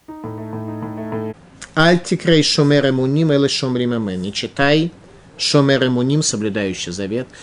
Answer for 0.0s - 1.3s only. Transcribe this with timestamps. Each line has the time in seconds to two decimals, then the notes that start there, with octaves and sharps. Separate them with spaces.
0.08 D#4
0.24 A2
0.38 A3
0.53 A2
0.68 D#4
0.83 A2
0.97 A3
1.12 A2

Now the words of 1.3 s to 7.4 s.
Альтикрей шомер имуним, или шомрим амен. Не читай шомер имуним, соблюдающий завет,